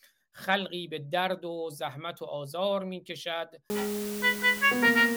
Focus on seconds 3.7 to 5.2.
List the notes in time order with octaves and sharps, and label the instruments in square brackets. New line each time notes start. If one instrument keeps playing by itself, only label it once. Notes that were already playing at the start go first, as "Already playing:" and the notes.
Already playing: [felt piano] G#3
[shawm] B4
B4
C#5
[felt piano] B3
[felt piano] A#3 [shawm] A#4
[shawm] A#4